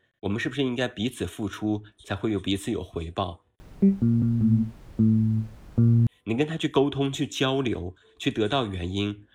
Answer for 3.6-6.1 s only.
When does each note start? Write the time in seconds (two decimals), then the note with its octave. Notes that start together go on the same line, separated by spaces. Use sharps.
3.82 G3
4.02 A#2
4.22 A#2
4.41 A2
4.99 A2
5.78 A#2